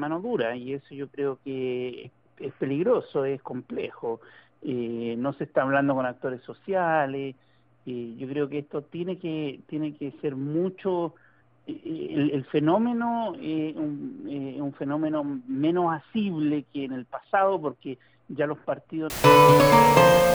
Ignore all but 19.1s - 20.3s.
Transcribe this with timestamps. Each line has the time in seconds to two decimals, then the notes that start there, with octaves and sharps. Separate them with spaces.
19.24 D3 B4
19.48 D3
19.60 C#5
19.72 A#3
19.96 F3 C5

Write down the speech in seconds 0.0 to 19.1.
mano dura y eso yo creo que es peligroso, es complejo, eh, no se está hablando con actores sociales, eh, yo creo que esto tiene que, tiene que ser mucho, eh, el, fenómeno es un, un, fenómeno menos asible que en el pasado porque ya los partidos